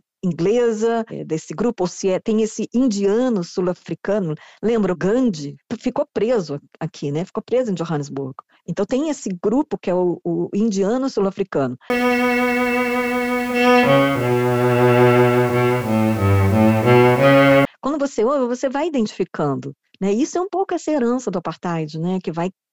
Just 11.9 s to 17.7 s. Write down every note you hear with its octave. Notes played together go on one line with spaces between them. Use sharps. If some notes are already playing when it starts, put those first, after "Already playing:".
Already playing: B3
B3
C#3
B2
B2
A2
G2
A2
B2
C#3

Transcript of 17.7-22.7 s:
Quando você ouve, você vai identificando. Né? Isso é um pouco essa herança do apartheid, né? Que vai